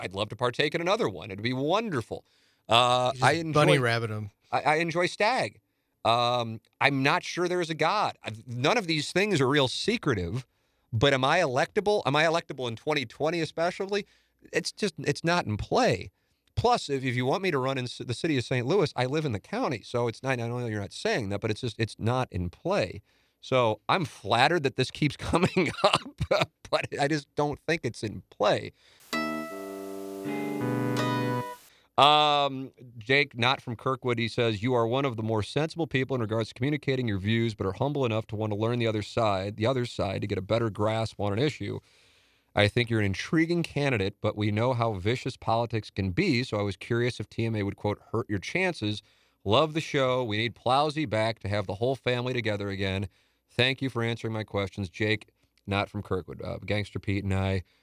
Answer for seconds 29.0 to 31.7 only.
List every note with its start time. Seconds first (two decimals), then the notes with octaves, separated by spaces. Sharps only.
29.13 D#2 E5
29.51 G2
30.25 D3 A3 G#4
30.61 B2
30.97 B4 D#5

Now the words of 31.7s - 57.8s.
Um, Jake, not from Kirkwood, he says, You are one of the more sensible people in regards to communicating your views, but are humble enough to want to learn the other side, the other side, to get a better grasp on an issue. I think you're an intriguing candidate, but we know how vicious politics can be, so I was curious if TMA would, quote, hurt your chances. Love the show. We need Plowsy back to have the whole family together again. Thank you for answering my questions, Jake, not from Kirkwood. Uh, Gangster Pete and I,